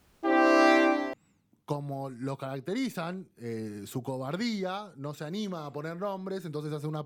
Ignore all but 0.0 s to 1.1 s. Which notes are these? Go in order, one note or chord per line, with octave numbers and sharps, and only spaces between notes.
C4 D4 E4 G4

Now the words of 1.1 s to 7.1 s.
como lo caracterizan, eh, su cobardía, no se anima a poner nombres, entonces hace una